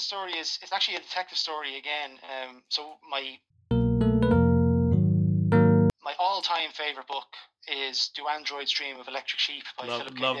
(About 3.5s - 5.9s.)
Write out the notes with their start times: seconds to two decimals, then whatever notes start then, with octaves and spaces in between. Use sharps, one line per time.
3.71 C2 B2 F#3 A#3 A#4
4.01 A3 A4
4.23 B4
4.31 F2 C3 F3 A#3 A#4
4.91 G#2 D#3 F#3
5.52 G#2 D#3 F#3 A#3 A#4